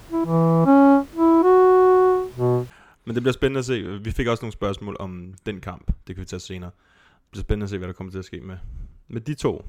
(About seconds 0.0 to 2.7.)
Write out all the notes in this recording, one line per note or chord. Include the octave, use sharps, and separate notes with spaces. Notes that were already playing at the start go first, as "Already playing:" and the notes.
E4
E3
C#4
E4
F#4
B2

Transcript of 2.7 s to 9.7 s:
Men det bliver spændende at se. Vi fik også nogle spørgsmål om den kamp. Det kan vi tage senere. Det bliver spændende at se, hvad der kommer til at ske med, med de to.